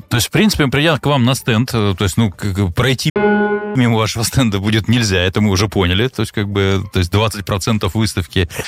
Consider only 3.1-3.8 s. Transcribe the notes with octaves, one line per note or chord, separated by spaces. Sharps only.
G#3